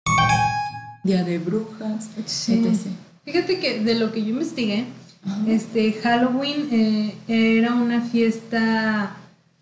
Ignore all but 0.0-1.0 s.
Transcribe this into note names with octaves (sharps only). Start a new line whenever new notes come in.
C#6
G5
G#5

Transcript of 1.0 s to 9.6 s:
Día de Brujas, Sí. etc. Fíjate que de lo que yo investigué, Ajá. este Halloween eh, era una fiesta